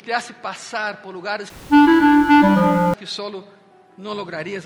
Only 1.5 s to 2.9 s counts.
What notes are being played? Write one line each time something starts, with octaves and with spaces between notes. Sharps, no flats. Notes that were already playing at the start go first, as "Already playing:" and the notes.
D4
E4
D4
D4
G3
F3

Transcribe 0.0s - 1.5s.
te hace passar por lugares